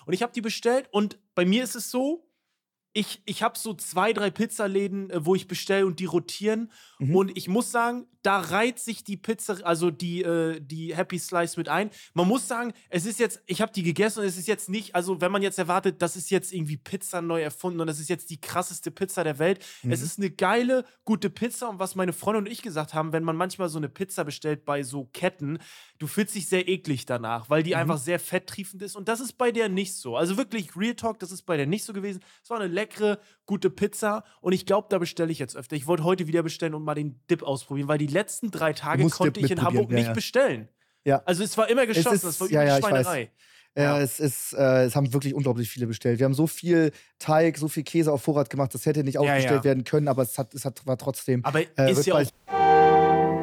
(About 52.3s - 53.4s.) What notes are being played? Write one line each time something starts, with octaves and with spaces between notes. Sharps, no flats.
F2 E3 G3 G4 A#4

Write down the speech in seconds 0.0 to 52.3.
Und ich habe die bestellt und bei mir ist es so, ich, ich habe so zwei, drei Pizzaläden, äh, wo ich bestelle und die rotieren. Mhm. Und ich muss sagen, da reiht sich die Pizza, also die, äh, die Happy Slice mit ein. Man muss sagen, es ist jetzt, ich habe die gegessen und es ist jetzt nicht, also wenn man jetzt erwartet, das ist jetzt irgendwie Pizza neu erfunden und das ist jetzt die krasseste Pizza der Welt. Es ist eine geile, gute Pizza und was meine Freundin und ich gesagt haben, wenn man manchmal so eine Pizza bestellt bei so Ketten, du fühlst dich sehr eklig danach, weil die einfach sehr fetttriefend ist und das ist bei der nicht so. Also wirklich Real Talk, das ist bei der nicht so gewesen. Es war eine leckere, gute Pizza. Und ich glaube, da bestelle ich jetzt öfter. Ich wollte heute wieder bestellen und mal den Dip ausprobieren, weil die letzten drei Tage konnte Dip ich in Hamburg ja, nicht ja. bestellen. Ja. Also es war immer geschlossen, ist- das war ja, ja, Schweinerei. Ja, es ist, äh, es haben wirklich unglaublich viele bestellt. Wir haben so viel Teig, so viel Käse auf Vorrat gemacht, das hätte nicht aufgestellt werden können, aber es hat, es hat, war trotzdem, Aber äh, ist wird ja bald